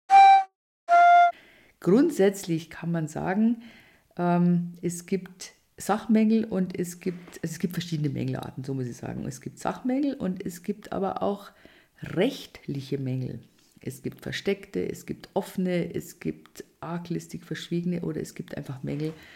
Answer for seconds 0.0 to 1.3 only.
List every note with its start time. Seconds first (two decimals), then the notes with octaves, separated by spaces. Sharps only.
0.11 G5
0.89 F5